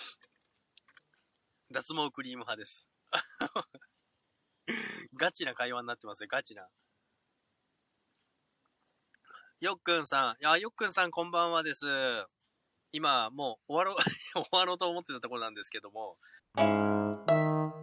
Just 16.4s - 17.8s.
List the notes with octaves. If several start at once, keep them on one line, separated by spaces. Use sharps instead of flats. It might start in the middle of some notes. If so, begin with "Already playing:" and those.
G#2 C#4 E4 F5
D#3 E5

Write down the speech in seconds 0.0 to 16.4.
脱毛クリーム派です。ガチな会話になってますよ、ガチな。よっくんさん。いや、よっくんさんこんばんはです。今、もう終わろう、終わろうと思ってたところなんですけども、